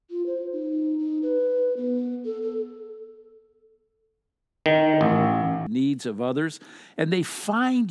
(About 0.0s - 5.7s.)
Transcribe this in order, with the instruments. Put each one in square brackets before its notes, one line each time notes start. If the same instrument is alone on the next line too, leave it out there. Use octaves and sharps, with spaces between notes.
[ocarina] F4
C5
D#4
D#4
B4
B3
A4
A4
[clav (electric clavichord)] D#3
A1